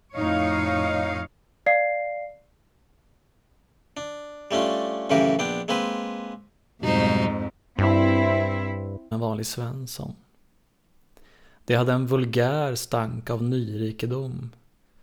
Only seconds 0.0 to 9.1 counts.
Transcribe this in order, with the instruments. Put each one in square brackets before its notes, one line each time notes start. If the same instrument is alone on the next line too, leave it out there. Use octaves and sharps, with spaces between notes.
[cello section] F2 A2 D#4 C#5 F5
[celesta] D5 F5 C7
[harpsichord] D4
G3 A3 C#4 D4 F4
F#2 A2 C#3 E3 G4 A#4
A#1 B3 D4 G5
G#3 A#3 C4 G#4 B4
[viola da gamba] F2 G#2 [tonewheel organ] B2 F#3 G3 [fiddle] D#4 C5
[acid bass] G2 [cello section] C4 E4 E5